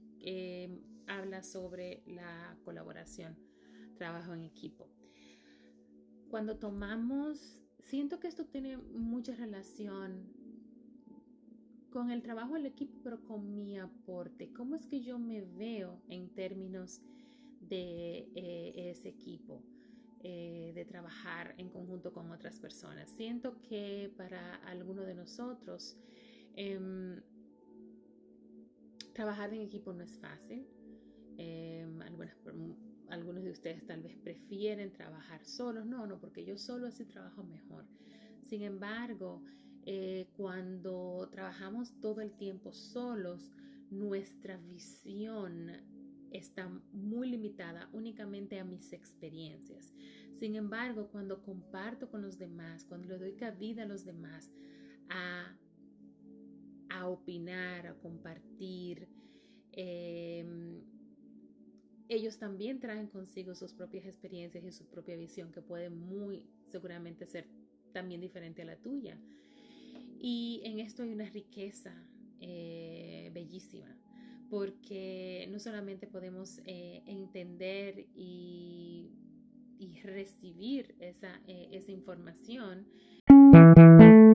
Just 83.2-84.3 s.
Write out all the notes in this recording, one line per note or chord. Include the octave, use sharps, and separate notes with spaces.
C#4
E3
E3
A3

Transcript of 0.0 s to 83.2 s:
em, habla sobre la colaboración, trabajo en equipo. Cuando tomamos, siento que esto tiene mucha relación con el trabajo del equipo, pero con mi aporte. ¿Cómo es que yo me veo en términos de eh, ese equipo? Eh, de trabajar en conjunto con otras personas. Siento que para alguno de nosotros em, trabajar en equipo no es fácil. Em, algunos de ustedes tal vez prefieren trabajar solos. No, no, porque yo solo así trabajo mejor. Sin embargo, eh, cuando trabajamos todo el tiempo solos, nuestra visión está muy limitada únicamente a mis experiencias. Sin embargo, cuando comparto con los demás, cuando le doy cabida a los demás a, a opinar, a compartir, em, ellos también traen consigo sus propias experiencias y su propia visión que puede muy seguramente ser también diferente a la tuya. Y en esto hay una riqueza eh, bellísima, porque no solamente podemos eh, entender y, recibir esa, eh, esa información,